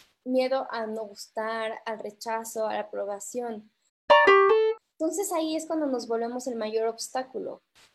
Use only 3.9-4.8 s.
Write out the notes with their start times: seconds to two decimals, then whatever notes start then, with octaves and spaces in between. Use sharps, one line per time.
4.10 D5 A#5 C#6
4.27 G4 C#6
4.49 A4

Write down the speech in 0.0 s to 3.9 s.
Miedo a no gustar, al rechazo, a la aprobación.